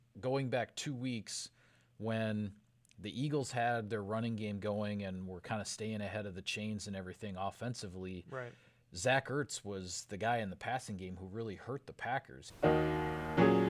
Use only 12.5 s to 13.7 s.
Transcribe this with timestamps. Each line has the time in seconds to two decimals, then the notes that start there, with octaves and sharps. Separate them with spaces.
12.62 D#2 D#3 A#3 D#4 F#4
13.37 A#2 F#3 C#4 G#4